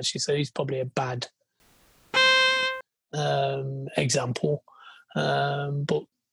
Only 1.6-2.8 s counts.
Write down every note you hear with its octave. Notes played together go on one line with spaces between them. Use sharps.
C5